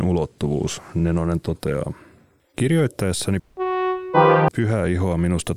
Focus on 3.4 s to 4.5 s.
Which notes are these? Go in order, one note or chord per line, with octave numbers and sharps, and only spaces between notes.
F#4
D#3 F3 G4 B4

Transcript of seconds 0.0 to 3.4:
ulottuvuus, Nenonen toteaa. Kirjoittaessani